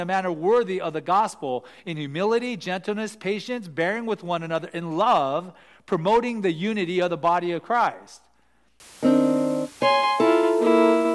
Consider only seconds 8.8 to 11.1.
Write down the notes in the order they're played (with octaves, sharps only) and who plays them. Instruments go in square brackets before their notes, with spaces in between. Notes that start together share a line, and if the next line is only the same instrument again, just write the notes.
[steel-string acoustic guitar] D#3 C4 D4
[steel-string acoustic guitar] C#5 [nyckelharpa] G#5 C6
[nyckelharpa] E4 F4 [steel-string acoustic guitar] A4 A#5
[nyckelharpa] A#3 E4